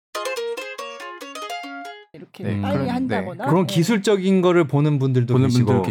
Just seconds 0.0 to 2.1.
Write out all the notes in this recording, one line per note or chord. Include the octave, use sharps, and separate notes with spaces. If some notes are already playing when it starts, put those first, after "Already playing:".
F4 G#4 D#5
C5
A#3 A#4
F4 G#4 C5
A#3 C#5
F4 G#4
C#4 C#5
D#5
G#4
F5
C#4
G#4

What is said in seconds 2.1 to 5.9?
이렇게 네. 빨리 그런, 한다거나 네. 그런 기술적인 거를 보는 분들도 보는 계시고, 분들